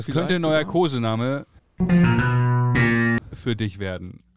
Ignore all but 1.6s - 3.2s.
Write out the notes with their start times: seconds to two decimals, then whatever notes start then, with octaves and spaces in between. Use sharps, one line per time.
1.80 F#3
1.89 F3
2.03 A#2
2.18 B2
2.75 A#2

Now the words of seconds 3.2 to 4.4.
für dich werden.